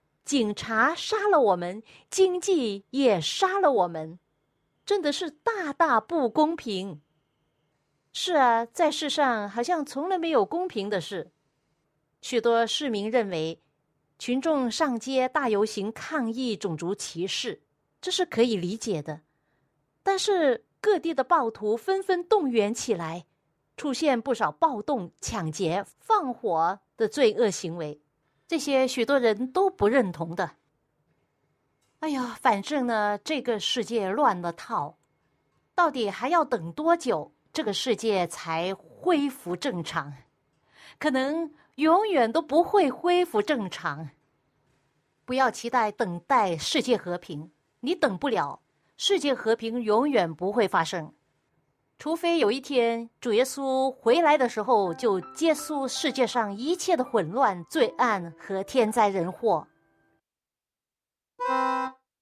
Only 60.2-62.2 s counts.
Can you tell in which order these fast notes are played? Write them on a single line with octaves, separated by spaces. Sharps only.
B4 C5 C4